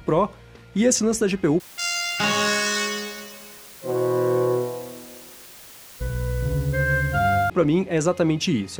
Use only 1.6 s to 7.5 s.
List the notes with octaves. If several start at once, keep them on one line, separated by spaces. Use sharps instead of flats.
F5
G#3 F#4 C#5
B2 E3 C5
B1 B4
D2 C#3
C5
G2 F5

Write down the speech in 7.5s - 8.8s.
pra mim, é exatamente isso,